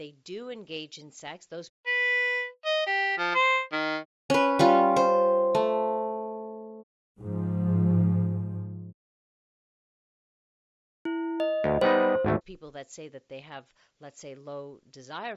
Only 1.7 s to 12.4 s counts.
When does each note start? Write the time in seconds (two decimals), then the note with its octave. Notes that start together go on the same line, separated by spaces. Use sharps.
1.87 B4
2.65 D#5
2.87 G4
3.18 F3
3.35 C5
3.72 D#3
4.30 C#4 B4
4.59 G3 C#4 F4
4.96 C5
5.55 A3
7.19 G#2 F3
11.05 E4
11.40 D#5
11.64 D2
11.81 G3 B3 D#4 C5
12.25 G#1 D2 A3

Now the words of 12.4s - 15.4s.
people that say that they have, let's say, low desire